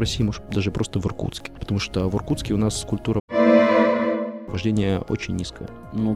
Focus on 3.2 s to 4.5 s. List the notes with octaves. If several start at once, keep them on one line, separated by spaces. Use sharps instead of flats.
A3 A#3 E4 B4 C5 D5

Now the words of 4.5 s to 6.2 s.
вождения очень низкая. Ну,